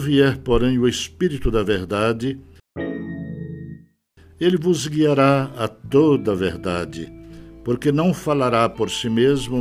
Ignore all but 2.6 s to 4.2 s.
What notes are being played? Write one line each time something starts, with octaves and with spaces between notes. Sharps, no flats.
F2 C#3 E3 A3 A#6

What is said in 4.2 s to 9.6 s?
ele vos guiará a toda a verdade porque não falará por si mesmo,